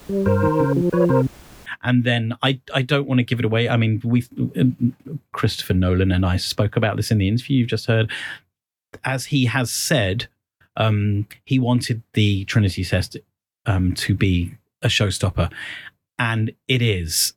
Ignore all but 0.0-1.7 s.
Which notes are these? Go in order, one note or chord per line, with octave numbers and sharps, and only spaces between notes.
G3
G2 A#4 C5
D#3
C#3
F3
F3 B4 C#5
C3 A#4 C5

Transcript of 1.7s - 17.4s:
And then i i don't want to give it away. I mean we christopher nolan and i spoke about this in the interview you've just heard. As he has said um he wanted the trinity test um to be a showstopper and it is.